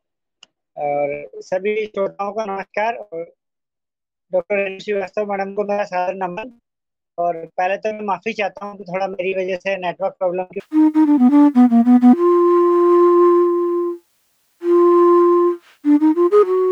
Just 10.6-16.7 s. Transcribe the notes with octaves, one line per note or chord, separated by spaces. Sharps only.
D#4
D#4
D4
B3
D4
B3
A#3
B3
B3
F4
F4
D4
D#4
F4
G#4
F#4